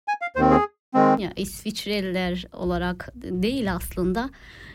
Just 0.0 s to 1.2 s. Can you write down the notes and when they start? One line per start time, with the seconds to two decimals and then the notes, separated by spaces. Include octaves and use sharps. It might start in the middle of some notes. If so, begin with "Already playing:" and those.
0.08 G#5
0.22 F5
0.36 D#2 D#3 C4 C5
0.51 G#4
0.94 D#3 G#3 C4